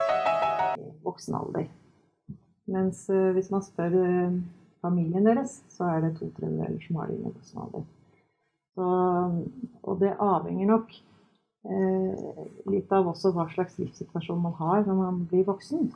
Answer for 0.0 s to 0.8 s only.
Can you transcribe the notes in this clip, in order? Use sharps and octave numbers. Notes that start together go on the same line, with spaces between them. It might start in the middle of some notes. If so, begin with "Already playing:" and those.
Already playing: C#5 E5
D#5 F#5
E5 G#5
E5 G#5
F#5 A#5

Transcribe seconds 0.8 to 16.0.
voksen alder. Mens uh, hvis man spør familien deres, så er det to tredjedeler som har det i voksen alder. Så, og det avhenger nok eh, litt av også hva slags livssituasjon man har når man blir voksen.